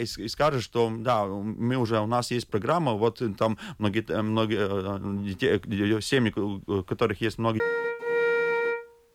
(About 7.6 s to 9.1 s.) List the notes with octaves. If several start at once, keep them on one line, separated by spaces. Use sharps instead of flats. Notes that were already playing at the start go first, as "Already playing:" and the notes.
Already playing: A#4
A#4